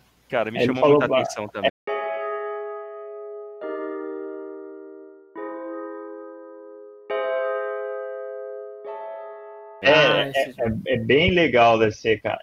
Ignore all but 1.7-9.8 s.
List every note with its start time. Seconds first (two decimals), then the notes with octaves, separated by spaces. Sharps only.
1.87 G#4 C#5 E5 G#5
3.61 D#4 G4 A#4 D#5
5.36 E4 G#4 C5
7.10 G#4 C5 E5
8.85 G#4 C#5 E5 A5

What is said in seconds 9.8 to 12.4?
É, ah, é, é, é, bem legal deve ser, cara.